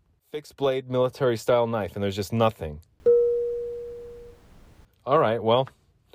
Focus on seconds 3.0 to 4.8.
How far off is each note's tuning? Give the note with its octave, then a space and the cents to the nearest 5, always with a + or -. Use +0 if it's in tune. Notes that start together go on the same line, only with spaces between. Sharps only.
A#4 +40